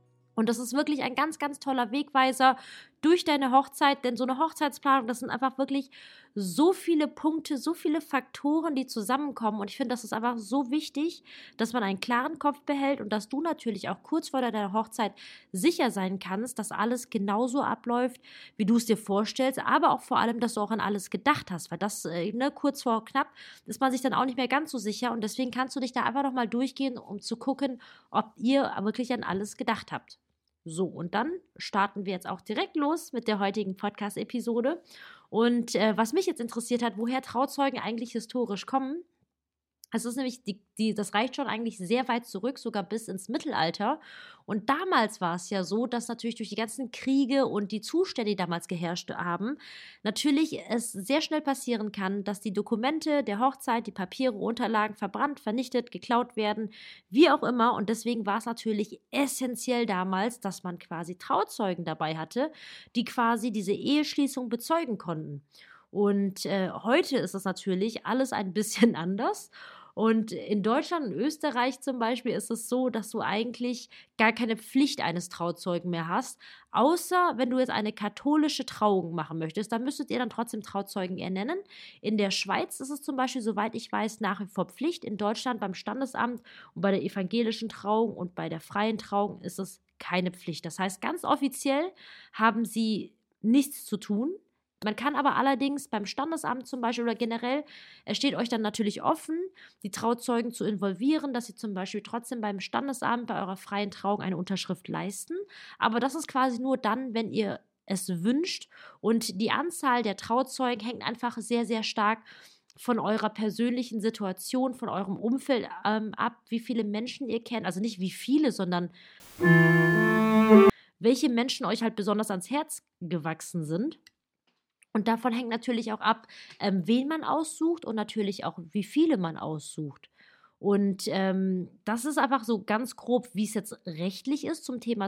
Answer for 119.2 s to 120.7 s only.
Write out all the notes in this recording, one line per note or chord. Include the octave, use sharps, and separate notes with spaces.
E3 F4
A3
A4
G4